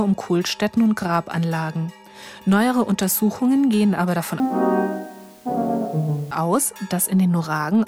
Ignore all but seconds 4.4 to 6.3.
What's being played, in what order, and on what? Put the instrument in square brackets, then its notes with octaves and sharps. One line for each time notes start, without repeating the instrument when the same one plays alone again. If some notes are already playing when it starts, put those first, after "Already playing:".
Already playing: [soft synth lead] C4
[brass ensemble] G3 A#3 D#4 F#4
[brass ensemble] D#2 C#3 F#3 A3 [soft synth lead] B3
[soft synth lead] A#3
A#3
A3
D#3
D3